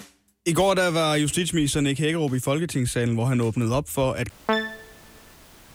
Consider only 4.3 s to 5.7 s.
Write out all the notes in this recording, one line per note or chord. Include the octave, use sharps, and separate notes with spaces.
A3 A6